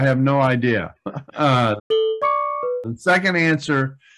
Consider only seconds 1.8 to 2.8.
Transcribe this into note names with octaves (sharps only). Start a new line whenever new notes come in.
A4 F#7 G7
D5 C#6 D6 C#7
B4